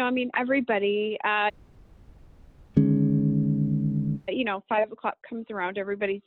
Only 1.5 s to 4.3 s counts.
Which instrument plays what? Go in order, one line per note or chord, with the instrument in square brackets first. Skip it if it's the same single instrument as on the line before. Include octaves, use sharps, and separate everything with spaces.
[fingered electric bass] D3 D#3 G#3 C#4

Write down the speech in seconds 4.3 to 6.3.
you know, five o'clock comes around, everybody's